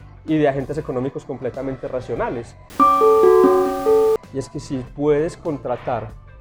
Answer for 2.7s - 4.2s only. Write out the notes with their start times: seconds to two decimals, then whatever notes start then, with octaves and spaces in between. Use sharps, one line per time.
2.79 C#4 D6
3.01 A4
3.23 F#4
3.44 C#4
3.66 C#4
3.86 A4